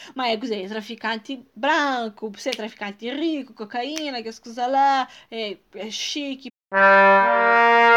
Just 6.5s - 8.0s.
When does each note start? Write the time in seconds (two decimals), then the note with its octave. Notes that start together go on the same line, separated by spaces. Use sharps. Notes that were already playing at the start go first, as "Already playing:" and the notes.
6.74 G3
7.23 A#3